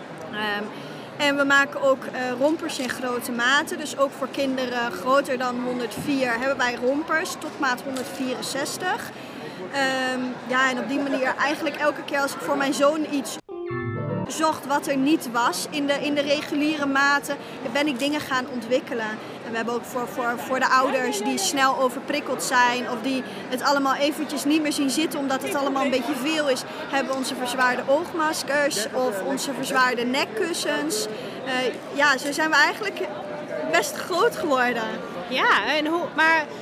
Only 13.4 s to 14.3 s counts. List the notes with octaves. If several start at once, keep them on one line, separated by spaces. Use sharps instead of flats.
F4 G4
B2 C#6 E6 A6 C7
A2
D3 A3 A4 B4 D5
F#3 G3 E4 B4 A#5 E6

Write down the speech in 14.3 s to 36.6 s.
zocht wat er niet was in de, in de reguliere maten, ben ik dingen gaan ontwikkelen. En we hebben ook voor, voor, voor de ouders die snel overprikkeld zijn of die het allemaal eventjes niet meer zien zitten omdat het allemaal een beetje veel is, hebben onze verzwaarde oogmaskers of onze verzwaarde nekkussens. Uh, ja, zo zijn we eigenlijk best groot geworden. Ja, en hoe, maar